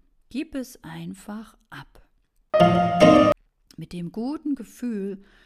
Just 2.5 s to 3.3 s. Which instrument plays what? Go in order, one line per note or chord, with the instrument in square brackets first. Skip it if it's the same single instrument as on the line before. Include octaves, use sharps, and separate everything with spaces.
[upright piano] D#5
[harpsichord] F3 [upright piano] F5
[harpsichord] C4 D#4 A#4 F5 [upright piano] D#5
[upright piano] D5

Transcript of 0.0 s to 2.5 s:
gib es einfach ab.